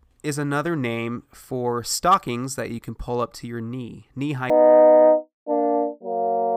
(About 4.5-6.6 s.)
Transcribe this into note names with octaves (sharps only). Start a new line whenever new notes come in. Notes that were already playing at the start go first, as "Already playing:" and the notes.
Already playing: B3 D#4
A#3 D4
F#3 A#3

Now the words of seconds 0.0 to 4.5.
is another name for stockings that you can pull up to your knee, knee high